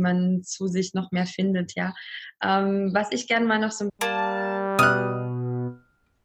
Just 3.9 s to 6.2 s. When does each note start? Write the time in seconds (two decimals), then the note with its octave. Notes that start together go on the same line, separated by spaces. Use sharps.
4.01 G3 A#3 A5
4.79 B2 D#6 F6 F#6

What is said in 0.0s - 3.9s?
man zu sich noch mehr findet, ja. Ähm, was ich gerne mal noch so ein